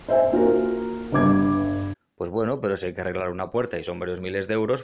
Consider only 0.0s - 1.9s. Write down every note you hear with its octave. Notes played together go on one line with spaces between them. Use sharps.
C5 E5 G#5
A#3 F4 F#4 A#4
G1 G2 D6 G#6